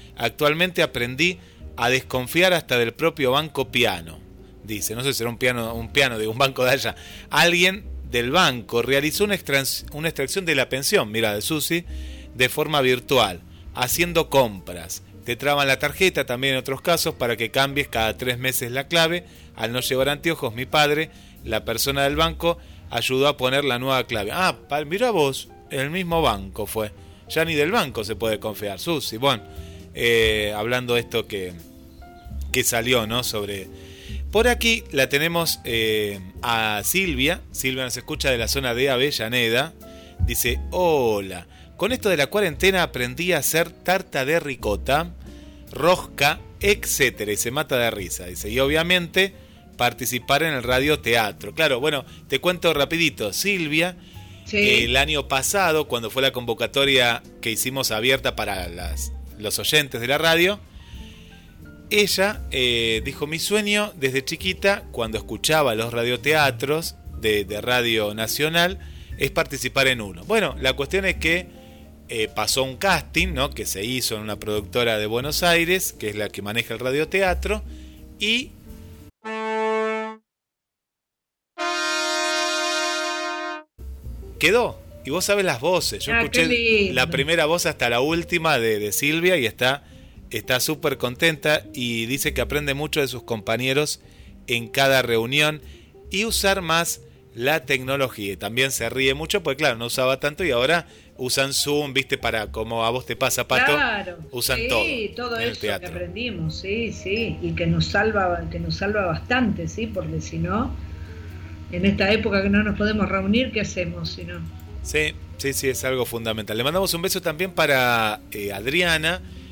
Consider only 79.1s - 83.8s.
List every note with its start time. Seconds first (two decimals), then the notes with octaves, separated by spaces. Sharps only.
79.25 A3 A4
81.60 D#4 F4